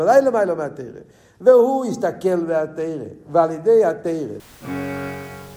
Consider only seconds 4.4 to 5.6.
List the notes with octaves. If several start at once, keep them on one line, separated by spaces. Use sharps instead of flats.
F#2 C#3 C#4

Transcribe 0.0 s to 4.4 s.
ודאי למיילו מהתרא, והוא הסתכל מהתרא, ועל ידי התרא,